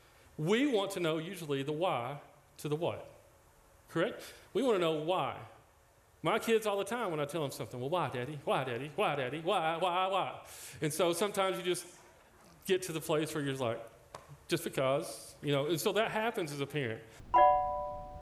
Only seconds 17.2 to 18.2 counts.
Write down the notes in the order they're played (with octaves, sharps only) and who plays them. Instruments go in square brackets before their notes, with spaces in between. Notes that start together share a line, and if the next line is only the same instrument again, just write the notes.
[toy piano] D5 F#5 B5